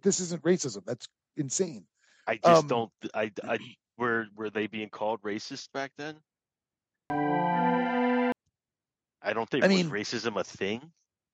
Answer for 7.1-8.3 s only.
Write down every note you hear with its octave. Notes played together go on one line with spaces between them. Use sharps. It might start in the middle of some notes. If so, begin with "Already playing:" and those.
Already playing: D3 G5 B5
F3
B3 F5 A5
B3 F5 A5